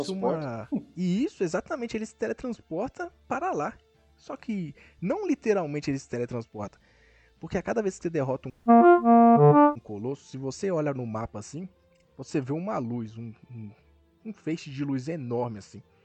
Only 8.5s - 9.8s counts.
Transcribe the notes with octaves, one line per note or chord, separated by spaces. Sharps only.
A#3
F4
A#3
D3
D4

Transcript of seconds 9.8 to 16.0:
um colosso, se você olha no mapa assim, você vê uma luz, um, um, um feixe de luz enorme assim,